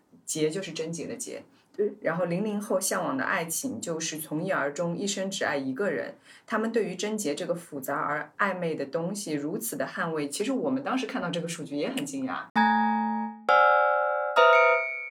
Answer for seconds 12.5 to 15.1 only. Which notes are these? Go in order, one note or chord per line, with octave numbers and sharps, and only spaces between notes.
A3 G#5 A#5 G#6
C5 D5 F#5 G#5 E6 F6
B4 C5 E5 A#5 D#6 F6
C#7 D7